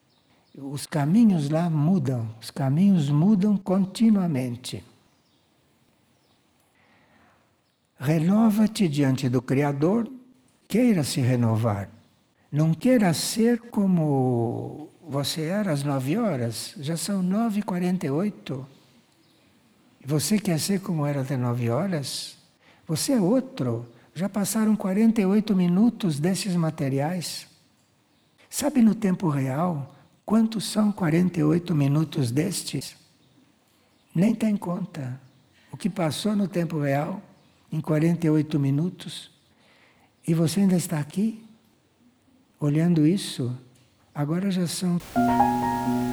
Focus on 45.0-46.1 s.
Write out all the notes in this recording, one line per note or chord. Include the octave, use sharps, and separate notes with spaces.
B2 F5
A#5
G#5
A#5
B2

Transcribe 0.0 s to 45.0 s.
Os caminhos lá mudam, os caminhos mudam continuamente. Renova-te diante do Criador, queira se renovar. Não queira ser como você era às nove horas, já são nove e quarenta e oito. Você quer ser como era até nove horas? Você é outro. Já passaram 48 minutos desses materiais. Sabe no tempo real quantos são 48 minutos destes? Nem tem conta. O que passou no tempo real em 48 minutos. E você ainda está aqui, olhando isso. Agora já são